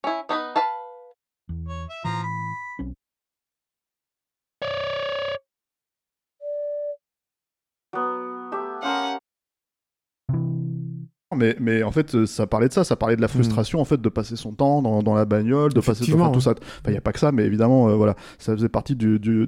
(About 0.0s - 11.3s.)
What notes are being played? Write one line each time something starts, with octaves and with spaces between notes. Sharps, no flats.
C#4 E4
B3 D#4 B4 B5
B4 F5 A5
E2
C#5
E5
A2 E3 F3 A#5
B5
B1 C4 C#4
C#5 D5
D5
F#3 B3
A3 G4 E5
C#4 A#4 C5 F5 F#5
C3 E3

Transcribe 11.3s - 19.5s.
Mais, mais en fait, ça parlait de ça, ça parlait de la frustration en fait de passer son temps dans, dans la bagnole, de passer Mm. Enfin, tout ça. Enfin, il y a pas que ça, mais évidemment, voilà, ça faisait partie du, du-